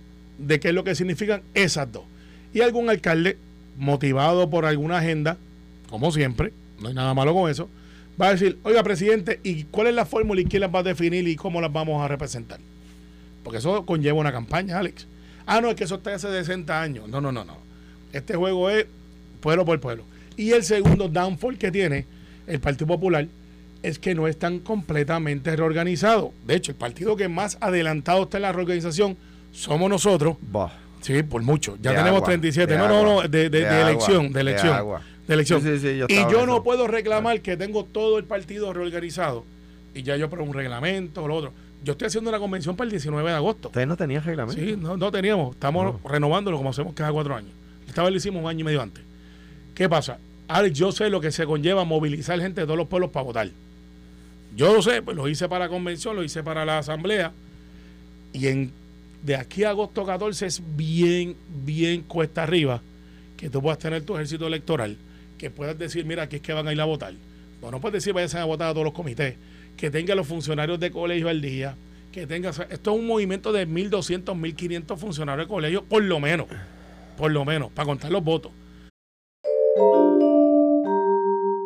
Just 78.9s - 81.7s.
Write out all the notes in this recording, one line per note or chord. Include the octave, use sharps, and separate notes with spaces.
A4 C5 D5
G3 G#4 C5 E5 A#5
D4 F4 G4 D5
D4 D5 E5
G3 G4 A#5